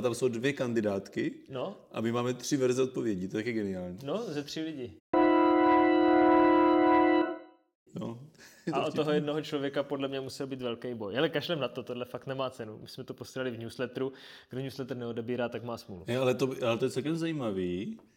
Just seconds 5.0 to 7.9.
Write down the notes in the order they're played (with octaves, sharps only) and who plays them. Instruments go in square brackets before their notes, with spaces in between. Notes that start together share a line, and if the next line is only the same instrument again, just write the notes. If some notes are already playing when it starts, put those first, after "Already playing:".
[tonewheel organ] D#4 F4 C5 E5 F#5 B5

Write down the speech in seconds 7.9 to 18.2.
No. A od toho jednoho člověka podle mě musel být velký boj. Ale kašlem na to, tohle fakt nemá cenu. My jsme to posílali v newsletteru. Kdo newsletter neodebírá, tak má smůlu. Je, ale, to, ale to je celkem zajímavý